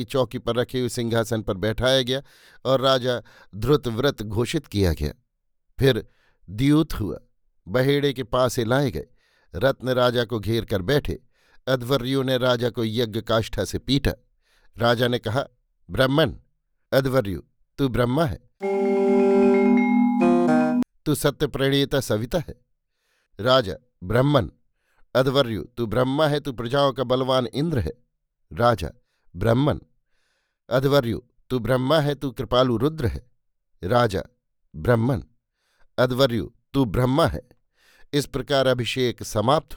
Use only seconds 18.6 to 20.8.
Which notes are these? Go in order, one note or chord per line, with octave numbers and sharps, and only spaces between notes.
G3 G#3
B3
G#3
B3
G#3
B3
G#3
B3
G#3
B3
G#3
F3 B3
D#3
B3